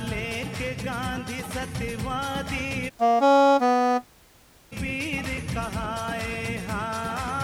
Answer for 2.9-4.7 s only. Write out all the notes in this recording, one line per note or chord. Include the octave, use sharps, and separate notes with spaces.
A#3
C#4
B3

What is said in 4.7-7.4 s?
वीर कहाए।